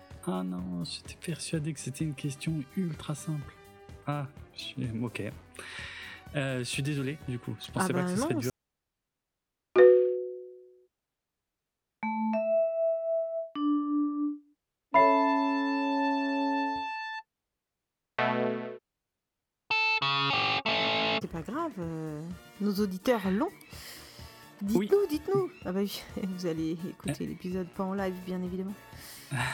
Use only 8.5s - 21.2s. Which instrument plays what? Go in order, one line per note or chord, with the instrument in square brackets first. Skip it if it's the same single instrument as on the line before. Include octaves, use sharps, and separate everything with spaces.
[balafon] F#4 B4
[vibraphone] A3
E5
D4
[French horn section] C#4 [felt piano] A4 C#5 E5 [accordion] A5 [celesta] B5 C7
[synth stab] B2 A3
[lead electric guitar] A4
C#3
C#4 G4
A3 C#4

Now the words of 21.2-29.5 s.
c'est pas grave. euh, nos auditeurs l'ont. Dites-nous, Oui. dites-nous. Ah bah oui, vous allez écouter l'épisode pas en live, bien évidemment.